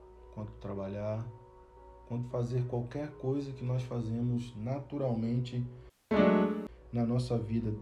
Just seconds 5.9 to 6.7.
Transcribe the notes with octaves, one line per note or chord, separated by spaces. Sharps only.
F#3 G#3 A3 D4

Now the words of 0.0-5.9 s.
quanto trabalhar, quanto fazer qualquer coisa que nós fazemos naturalmente